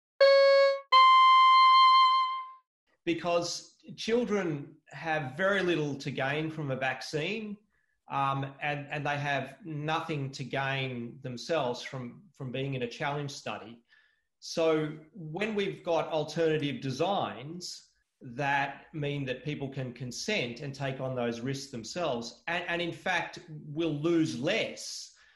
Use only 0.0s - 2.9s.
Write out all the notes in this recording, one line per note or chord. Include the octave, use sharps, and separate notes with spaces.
C#5
C6